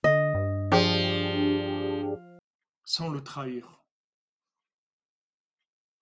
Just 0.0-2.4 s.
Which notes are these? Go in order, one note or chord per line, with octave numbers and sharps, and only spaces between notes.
D3 D#5
G2
F3 D4 G4 G#4